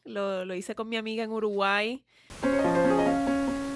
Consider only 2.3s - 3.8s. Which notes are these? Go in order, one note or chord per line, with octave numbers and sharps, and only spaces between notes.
C#4 C5
C#5
D#5
F3
C5
C#4
G#4
D#5
C#4 F5
C#4
C#4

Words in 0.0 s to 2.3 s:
Lo, lo, hice con mi amiga en Uruguay